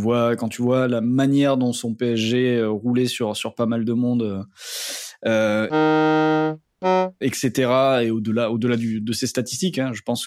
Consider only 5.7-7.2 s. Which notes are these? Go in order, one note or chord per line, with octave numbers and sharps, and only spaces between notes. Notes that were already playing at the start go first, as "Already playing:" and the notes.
D#3
F#3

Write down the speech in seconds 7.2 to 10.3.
etc. Et au-delà au-delà de ses statistiques, hein, je pense